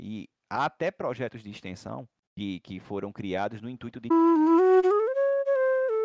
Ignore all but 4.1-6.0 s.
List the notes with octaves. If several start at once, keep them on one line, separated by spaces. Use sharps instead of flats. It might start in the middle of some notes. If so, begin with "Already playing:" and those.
Already playing: E4
D#4
E4
F#4
F#4
G#4
A4
C5
C#5
C#5
C5
A4